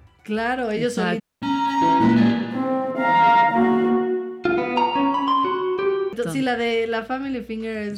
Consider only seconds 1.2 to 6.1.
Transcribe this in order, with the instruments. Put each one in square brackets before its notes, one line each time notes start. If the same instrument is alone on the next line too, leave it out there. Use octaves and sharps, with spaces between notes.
[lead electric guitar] C#4 [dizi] A#5
[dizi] A#5
[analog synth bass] E3 [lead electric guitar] C#4
[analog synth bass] A#2 [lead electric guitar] G#3 [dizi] B4
[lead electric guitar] G4 G#5 [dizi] D5
[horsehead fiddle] C4
F5 A#5
A#3 F#4
[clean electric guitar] F4
B3
A#5
C#4
B5
C6
F#4
G4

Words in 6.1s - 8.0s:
solitos. Sí, la de la Family Finger es...